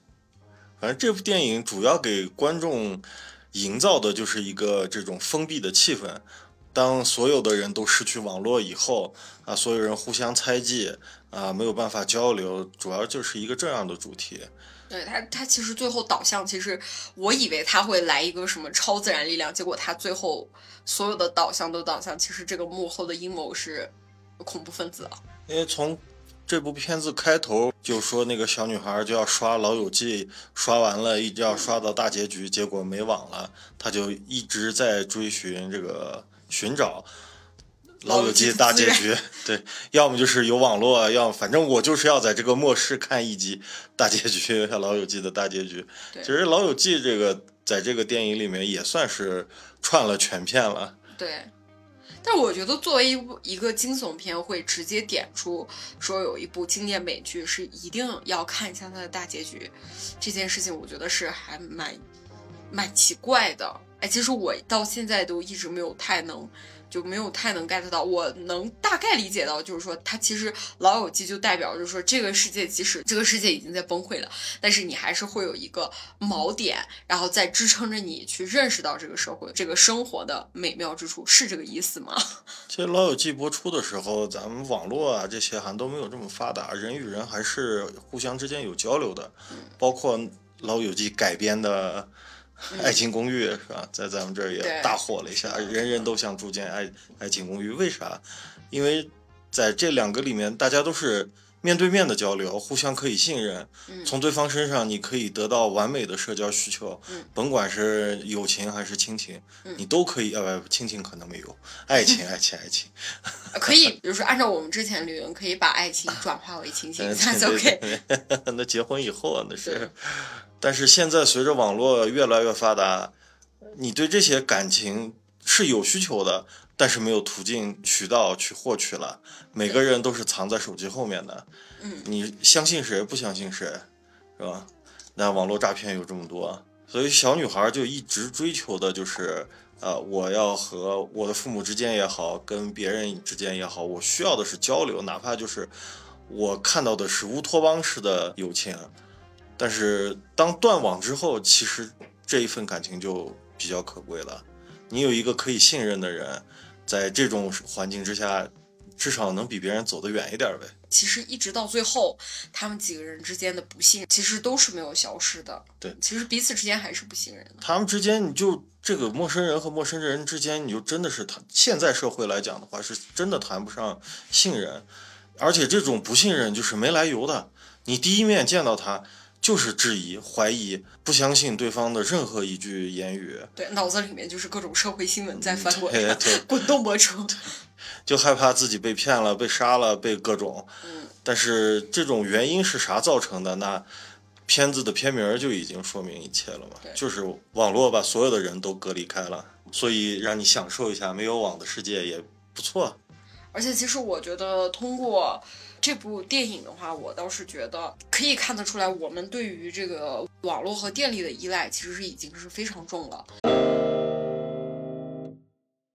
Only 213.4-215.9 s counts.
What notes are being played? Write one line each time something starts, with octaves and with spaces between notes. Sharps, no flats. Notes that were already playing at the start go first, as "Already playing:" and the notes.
D#2 C3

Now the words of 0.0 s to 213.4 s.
反正这部电影主要给观众营造的就是一个这种封闭的气氛。当所有的人都失去网络以后，啊，所有人互相猜忌，啊，没有办法交流，主要就是一个这样的主题。对他，他其实最后导向，其实我以为他会来一个什么超自然力量，结果他最后所有的导向都导向，其实这个幕后的阴谋是恐怖分子啊。因为从这部片子开头就说那个小女孩就要刷《老友记》，刷完了一直要刷到大结局，结果没网了，她就一直在追寻这个寻找。老友记大结局，对，要么就是有网络，要么反正我就是要在这个末世看一集大结局， 老友记的大结局。对其实老友记这个在这个电影里面也算是串了全片了。对，但我觉得作为一部一个惊悚片，会直接点出说有一部经典美剧是一定要看一下它的大结局，这件事情我觉得是还蛮蛮奇怪的。哎，其实我到现在都一直没有太能。就没有太能 get 到，我能大概理解到，就是说它其实老友记就代表就是说这个世界即使这个世界已经在崩溃了，但是你还是会有一个锚点，然后再支撑着你去认识到这个社会、这个生活的美妙之处，是这个意思吗？其实老友记播出的时候，咱们网络啊这些还都没有这么发达，人与人还是互相之间有交流的，包括老友记改编的。爱情公寓是吧？在咱们这儿也大火了一下，人人都想住进爱爱情公寓。为啥？因为在这两个里面，大家都是面对面的交流，互相可以信任。从对方身上，你可以得到完美的社交需求，甭管是友情还是亲情，你都可以。呃，不，亲情可能没有， 爱情，爱情，爱情。可以，比如说按照我们之前理论，可以把爱情转化为亲情， 那就 OK。那结婚以后啊，那是。但是现在随着网络越来越发达，你对这些感情是有需求的，但是没有途径渠道去获取了。每个人都是藏在手机后面的，嗯，你相信谁不相信谁，是吧？那网络诈骗有这么多，所以小女孩就一直追求的就是，呃，我要和我的父母之间也好，跟别人之间也好，我需要的是交流，哪怕就是我看到的是乌托邦式的友情。但是当断网之后，其实这一份感情就比较可贵了。你有一个可以信任的人，在这种环境之下，至少能比别人走得远一点呗。其实一直到最后，他们几个人之间的不信，其实都是没有消失的。对，其实彼此之间还是不信任的。他们之间，你就这个陌生人和陌生人之间，你就真的是谈现在社会来讲的话，是真的谈不上信任。而且这种不信任就是没来由的，你第一面见到他。就是质疑、怀疑、不相信对方的任何一句言语，对，脑子里面就是各种社会新闻在翻滚，对， 滚动播出，就害怕自己被骗了、被杀了、被各种。嗯，但是这种原因是啥造成的？那片子的片名就已经说明一切了嘛？就是网络把所有的人都隔离开了，所以让你享受一下没有网的世界也不错。而且，其实我觉得通过。这部电影的话，我倒是觉得可以看得出来，我们对于这个网络和电力的依赖其实是已经是非常重了。